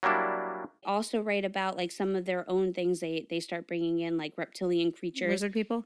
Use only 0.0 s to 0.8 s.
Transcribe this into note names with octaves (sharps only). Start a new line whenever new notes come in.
F#3 G3 A#3 D4 E4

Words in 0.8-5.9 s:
also write about like some of their own things they they start bringing in like reptilian creatures. Lizard people.